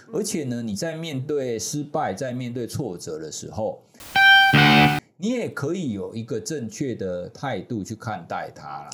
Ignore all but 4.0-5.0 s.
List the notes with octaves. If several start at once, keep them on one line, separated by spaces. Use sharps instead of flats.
G5
D2 F#5